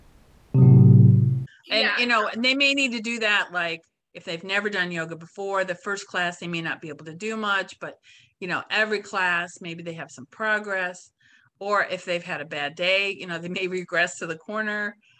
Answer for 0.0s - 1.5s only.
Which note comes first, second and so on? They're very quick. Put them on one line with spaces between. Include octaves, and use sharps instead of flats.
C3 F#3 A2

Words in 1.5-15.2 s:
and yeah. you know and they may need to do that like if they've never done yoga before the first class they may not be able to do much but you know every class maybe they have some progress or if they've had a bad day you know they may regress to the corner